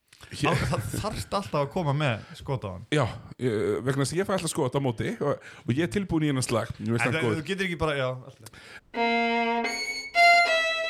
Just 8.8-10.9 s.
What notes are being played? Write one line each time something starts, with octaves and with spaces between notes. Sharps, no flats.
A#3
C#7
F5 F6
E5